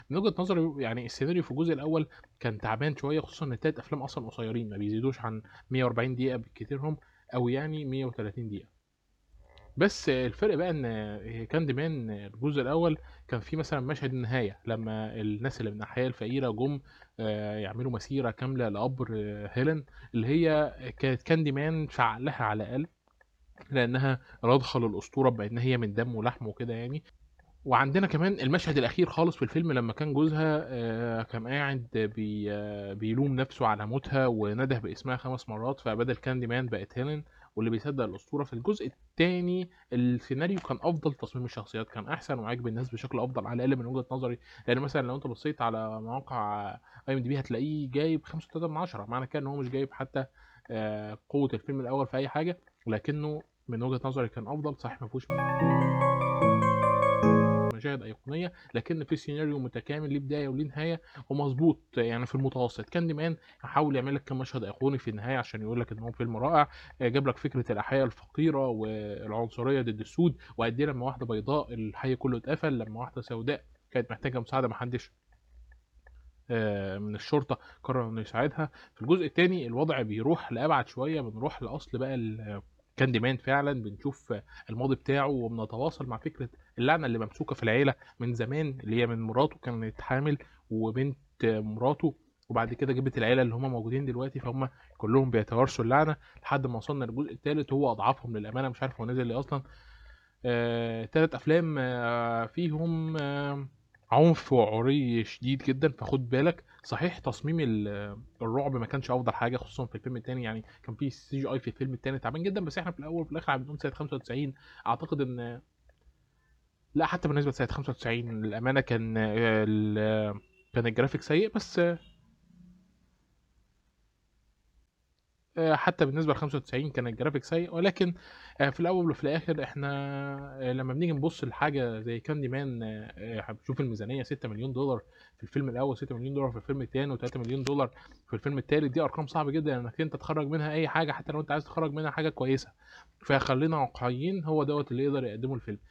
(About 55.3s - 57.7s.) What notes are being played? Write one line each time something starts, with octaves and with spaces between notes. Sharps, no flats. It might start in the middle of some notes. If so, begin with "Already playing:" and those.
Already playing: C3 E3 C#5 D5 C#6 D6
G#5
A5
C3 E3 A#5
B5
C5 C6
C#5 C#6
D5 D6
A2 E3 C#5 C#6
C5 C6
D5 D6
C#5 C#6
A2 E3 G#4 G#5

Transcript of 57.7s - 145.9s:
مشاهد أيقونية لكن في سيناريو متكامل ليه بداية وليه نهاية ومظبوط يعني في المتوسط. كاندي مان حاول يعمل لك كم مشهد أيقوني في النهاية عشان يقول لك إن هو فيلم رائع جاب لك فكرة الأحياء الفقيرة والعنصرية ضد السود وقد إيه لما واحدة بيضاء الحي كله اتقفل لما واحدة سوداء كانت محتاجة مساعدة محدش من الشرطة قرر إنه يساعدها. في الجزء الثاني الوضع بيروح لأبعد شوية بنروح لأصل بقى كاندي مان فعلا بنشوف الماضي بتاعه وبنتواصل مع فكرة اللعنة اللي ممسوكة في العيلة من زمان اللي هي من مراته كانت حامل وبنت مراته وبعد كده جابت العيلة اللي هم موجودين دلوقتي فهم كلهم بيتوارثوا اللعنة. لحد ما وصلنا للجزء الثالث هو اضعافهم للأمانة مش عارف هو نزل ليه أصلا. آه، تلات أفلام آه، فيهم آه، عنف وعري شديد جدا فخد بالك. صحيح تصميم ال- الرعب ما كانش أفضل حاجة خصوصا في الفيلم الثاني يعني كان في CGI في الفيلم الثاني تعبان جدا بس إحنا في الأول وفي الآخر بنقول سنه 95 أعتقد ان لا حتى بالنسبة لسنه 95 الامانه كان آه، كان الجرافيك سيء بس آه، آه، حتى بالنسبة ل 95 كان الجرافيك سيء ولكن آه، في الأول وفي الآخر إحنا آه، لما بنيجي نبص لحاجة زي كاندي مان آه، آه، بنشوف الميزانية 6 مليون دولار في الفيلم الأول 6 مليون دولار في الفيلم الثاني و3 مليون دولار في الفيلم الثالث دي أرقام صعبة جدا إنك أنت تخرج منها أي حاجة حتى لو أنت عايز تخرج منها حاجة كويسة. فخلينا واقعيين هو دوت اللي يقدر يقدمه الفيلم.